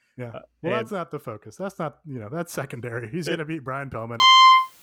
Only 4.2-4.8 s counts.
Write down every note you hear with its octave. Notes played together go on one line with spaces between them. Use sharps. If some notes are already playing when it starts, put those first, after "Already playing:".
Already playing: C6